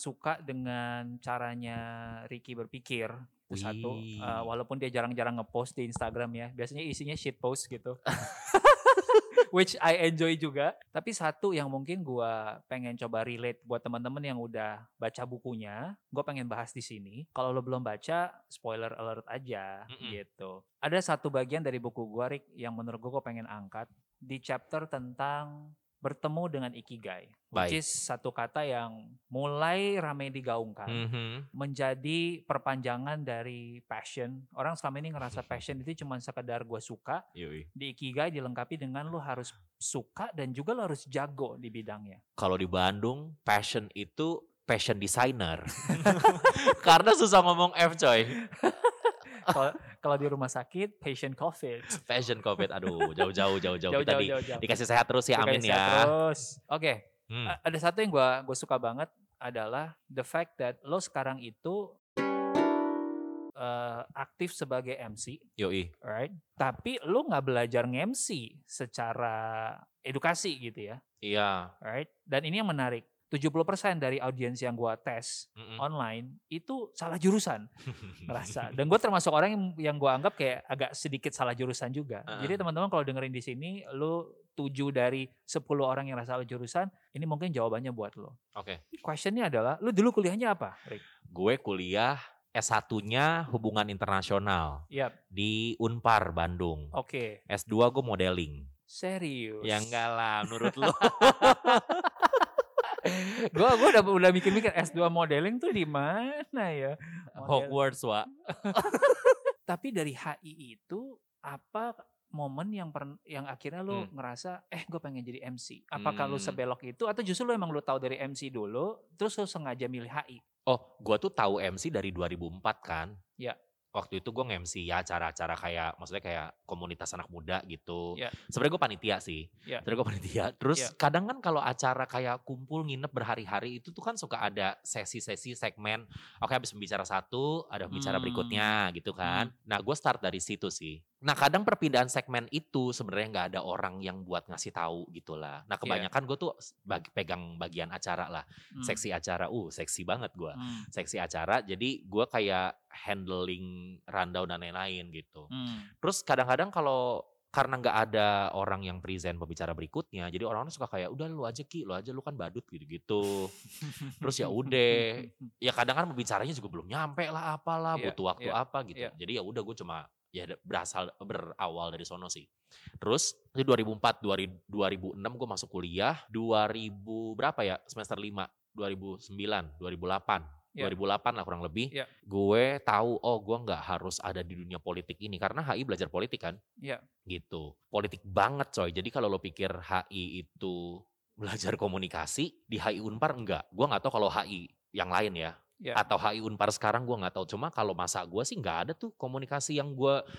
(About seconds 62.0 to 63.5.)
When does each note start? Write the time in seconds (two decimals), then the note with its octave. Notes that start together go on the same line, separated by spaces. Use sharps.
62.17 G3 C#4 B4 C#5
62.55 D4 E4 F#4 A#4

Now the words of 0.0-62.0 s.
suka dengan caranya Ricky berpikir. Itu satu. Uh, walaupun dia jarang-jarang ngepost di Instagram ya, biasanya isinya shit post gitu. Which I enjoy juga. Tapi satu yang mungkin gue pengen coba relate buat teman-teman yang udah baca bukunya, gue pengen bahas di sini. Kalau lo belum baca, spoiler alert aja Mm-mm. gitu. Ada satu bagian dari buku gue, Rick, yang menurut gue gue pengen angkat di chapter tentang bertemu dengan ikigai, which Baik. is satu kata yang mulai ramai digaungkan Mhm. menjadi perpanjangan dari passion. Orang selama ini ngerasa passion itu cuma sekedar gue suka, Yoi. di ikigai dilengkapi dengan lo harus suka dan juga lo harus jago di bidangnya. kalau di Bandung passion itu fashion designer karena susah ngomong F coy Kalau- di rumah sakit, patient covid. fashion covid aduh jauh-jauh jauh-jauh Jauh, kita jauh, di- jauh, jauh. dikasih sehat terus ya amin sehat ya Terus, oke. Hmm. A- Ada satu yang gue gue suka banget adalah the fact that lo sekarang itu